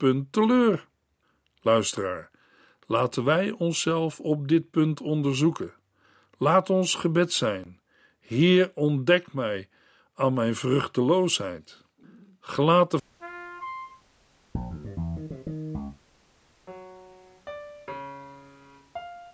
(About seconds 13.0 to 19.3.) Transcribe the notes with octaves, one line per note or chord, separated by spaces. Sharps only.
F4
C6
A#1
D2
G2
E2
D#3
C3
D#3
C#2
F#3
D5
C#3
F5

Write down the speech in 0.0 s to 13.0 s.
punt teleur. Luisteraar, laten wij onszelf op dit punt onderzoeken. Laat ons gebed zijn: Heer, ontdek mij aan mijn vruchteloosheid. Gelaten